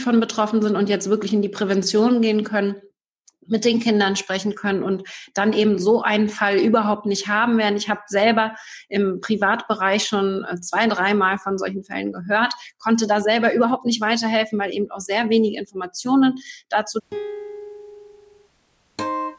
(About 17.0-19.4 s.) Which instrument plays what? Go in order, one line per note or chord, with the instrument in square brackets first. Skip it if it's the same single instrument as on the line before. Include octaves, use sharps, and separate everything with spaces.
[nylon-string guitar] G4 G#4
[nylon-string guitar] D#4 [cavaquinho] C5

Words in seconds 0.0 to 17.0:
von betroffen sind und jetzt wirklich in die Prävention gehen können mit den Kindern sprechen können und dann eben so einen Fall überhaupt nicht haben werden. Ich habe selber im Privatbereich schon äh, zwei, dreimal von solchen Fällen gehört, konnte da selber überhaupt nicht weiterhelfen, weil eben auch sehr wenige Informationen dazu